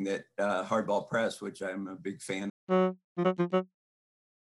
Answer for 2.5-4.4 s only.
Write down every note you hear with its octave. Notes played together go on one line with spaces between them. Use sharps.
F#3
F3
F#3
F3
F#3